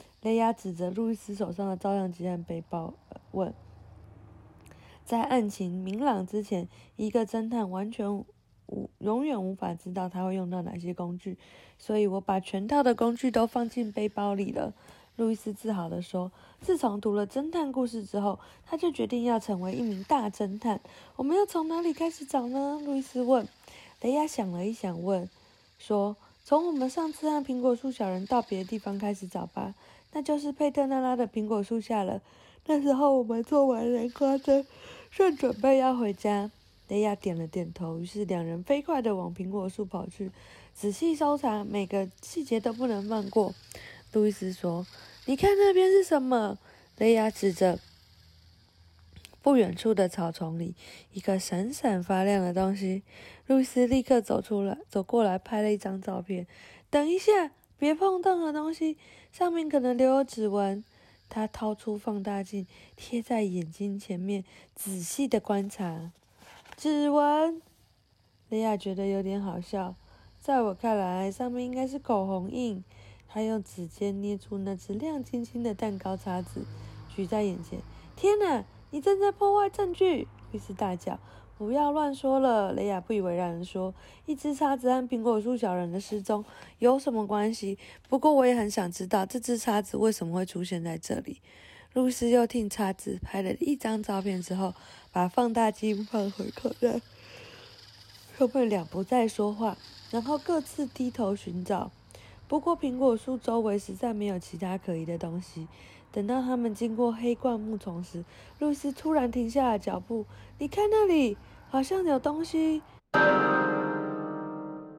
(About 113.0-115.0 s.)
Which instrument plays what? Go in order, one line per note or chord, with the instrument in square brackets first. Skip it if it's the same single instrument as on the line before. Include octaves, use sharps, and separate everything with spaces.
[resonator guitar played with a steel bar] D3 D#3 F3 G3 G#3 C4